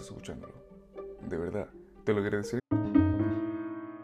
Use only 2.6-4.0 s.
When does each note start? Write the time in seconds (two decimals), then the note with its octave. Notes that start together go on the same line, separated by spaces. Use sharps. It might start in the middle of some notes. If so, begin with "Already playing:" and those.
2.71 A2 D#4
2.85 G#2
2.95 F#2 D#4
3.13 G#2
3.19 A2